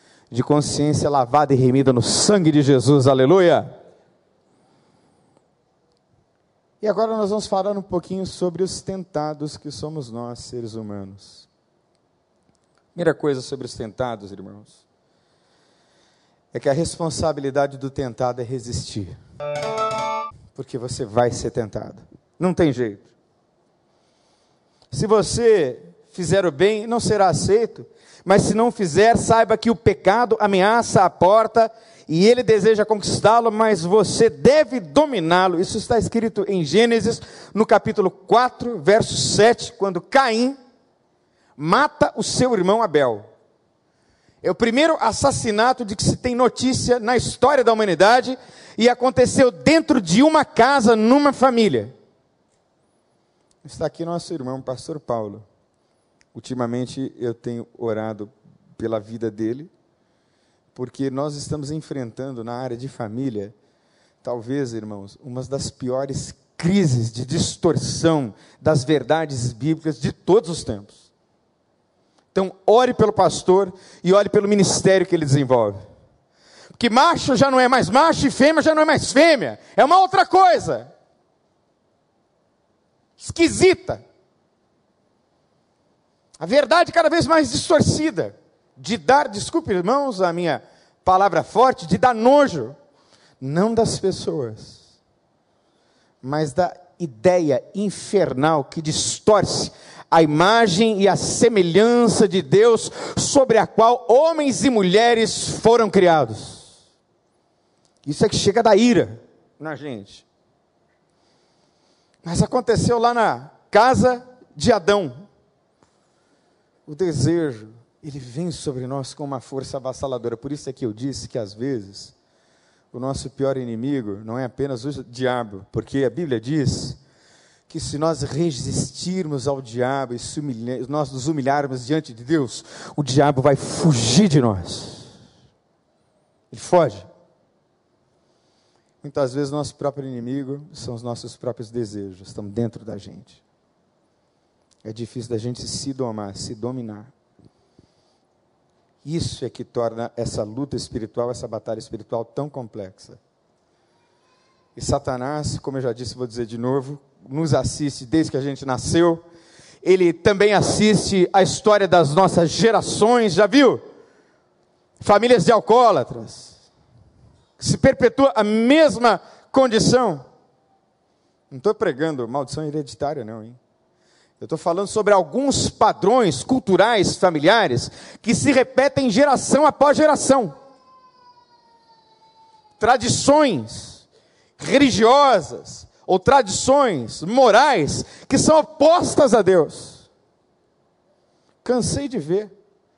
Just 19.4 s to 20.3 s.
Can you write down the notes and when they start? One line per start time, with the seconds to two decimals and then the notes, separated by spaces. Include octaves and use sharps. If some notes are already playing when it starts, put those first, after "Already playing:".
Already playing: D3
19.56 F#5
19.62 A3
19.78 E5
19.91 A3
19.98 D5